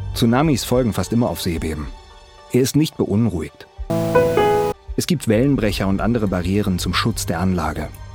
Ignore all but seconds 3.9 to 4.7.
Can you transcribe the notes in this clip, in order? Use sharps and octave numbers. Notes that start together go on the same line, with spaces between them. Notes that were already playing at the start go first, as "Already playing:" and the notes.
Already playing: A2 E3
B4
G#4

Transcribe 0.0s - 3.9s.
Tsunamis folgen fast immer auf Seebeben. Er ist nicht beunruhigt.